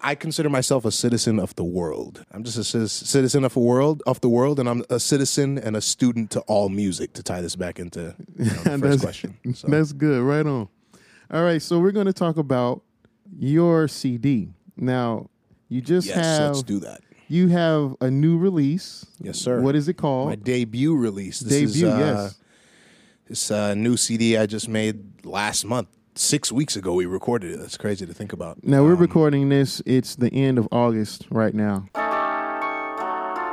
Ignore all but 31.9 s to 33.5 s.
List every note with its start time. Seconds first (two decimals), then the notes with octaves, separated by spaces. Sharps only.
31.95 A3 C#4 D#4 A4
32.11 G4 A4
32.61 C#6
32.97 F#3 A3
33.36 F4 A4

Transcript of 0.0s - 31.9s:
I consider myself a citizen of the world. I'm just a citizen of a world of the world, and I'm a citizen and a student to all music. To tie this back into you know, the first question, So, That's good. Right on. All right. So we're going to talk about your CD. Now, you just yes, have let's do that. you have a new release. Yes, sir. What is it called? My debut release. This Debut, is, uh, yes. This uh, new CD I just made last month. Six weeks ago, we recorded it. That's crazy to think about. Now we're Um, recording this. It's the end of August right now.